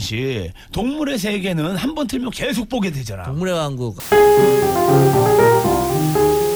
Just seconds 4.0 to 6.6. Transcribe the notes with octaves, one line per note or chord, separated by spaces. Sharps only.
C2 G#4
C3 G3
F2 G4
F4
C#3 F3 G4
G4
A#1 G4
G#4
A#2 G3 A#4
G4
C2 F4
C3 D#3 G4
D#2 G#4
F3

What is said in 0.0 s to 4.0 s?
씨 동물의 세계는 한번 틀면 계속 보게 되잖아. 동물의 왕국